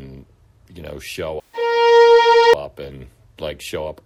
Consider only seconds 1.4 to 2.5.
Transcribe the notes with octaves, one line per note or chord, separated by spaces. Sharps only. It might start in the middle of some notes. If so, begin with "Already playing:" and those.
A#4